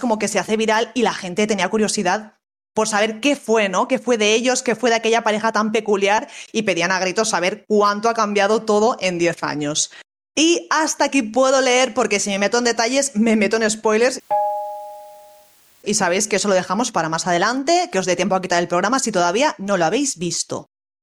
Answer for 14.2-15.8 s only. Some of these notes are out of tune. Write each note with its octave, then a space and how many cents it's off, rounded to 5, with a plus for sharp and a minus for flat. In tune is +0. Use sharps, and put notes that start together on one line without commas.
D#5 -35 G#5 +0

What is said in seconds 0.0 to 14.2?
como que se hace viral y la gente tenía curiosidad por saber qué fue, ¿no? ¿Qué fue de ellos? ¿Qué fue de aquella pareja tan peculiar? Y pedían a gritos saber cuánto ha cambiado todo en 10 años. Y hasta aquí puedo leer porque si me meto en detalles me meto en spoilers